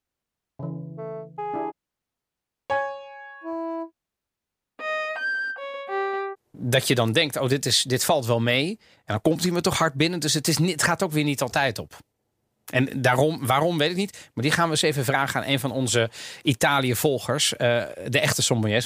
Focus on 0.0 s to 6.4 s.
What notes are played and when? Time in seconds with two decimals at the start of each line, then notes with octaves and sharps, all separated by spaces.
0.59 C#3 E3
0.98 A3
1.38 G#4
1.54 D4 E4 G4
2.70 C#5 G#5
3.44 E4
4.80 D#5
5.18 G6
5.58 C#5
5.88 G4